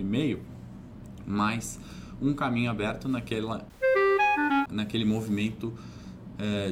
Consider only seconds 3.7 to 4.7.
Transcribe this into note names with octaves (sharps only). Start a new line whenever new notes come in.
C5
G4
G#5
D4
C#4